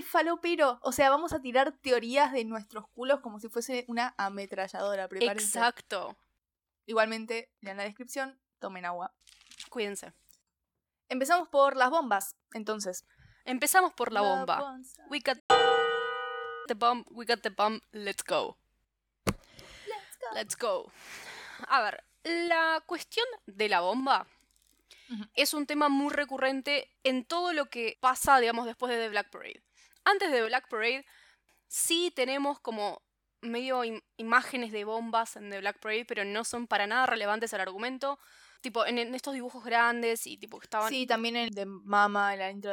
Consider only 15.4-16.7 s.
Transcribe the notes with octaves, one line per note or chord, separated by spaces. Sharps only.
A#4 B4 G5 D#6 F#6 F#7